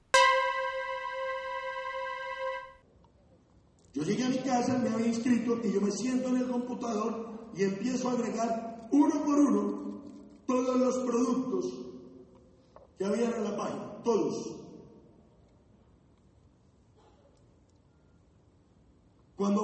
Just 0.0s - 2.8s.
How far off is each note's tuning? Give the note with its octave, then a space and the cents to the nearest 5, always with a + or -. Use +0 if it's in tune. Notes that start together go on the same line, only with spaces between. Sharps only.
C5 +15 B5 +0